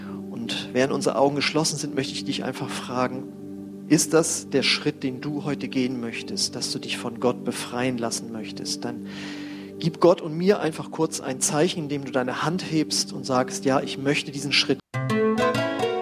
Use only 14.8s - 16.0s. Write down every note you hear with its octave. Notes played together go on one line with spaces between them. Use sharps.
C3
A3
B3 E4 C5
C#4 E4
F#4 A#4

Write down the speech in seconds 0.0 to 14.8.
Und während unsere Augen geschlossen sind, möchte ich dich einfach fragen, ist das der Schritt, den du heute gehen möchtest, dass du dich von Gott befreien lassen möchtest? Dann Gib Gott und mir einfach kurz ein Zeichen, indem du deine Hand hebst und sagst, ja, ich möchte diesen Schritt